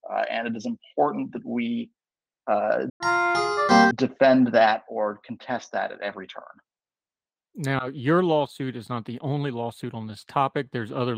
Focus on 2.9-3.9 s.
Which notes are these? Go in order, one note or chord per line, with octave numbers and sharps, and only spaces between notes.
F4 A#5
G#4
D5
G3 A#3 C4 C5